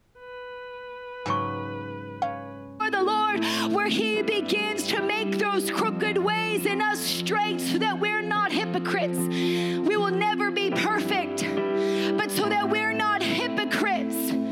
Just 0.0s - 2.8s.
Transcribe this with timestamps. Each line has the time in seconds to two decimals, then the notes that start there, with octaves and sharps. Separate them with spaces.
0.20 B4
1.26 G#2 C#3 F#3 G#5 C#6
2.22 C#4 F5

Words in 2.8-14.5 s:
begins to make those crooked ways in us straight so that we're not hypocrites. We will never be perfect, but so that we're not hypocrites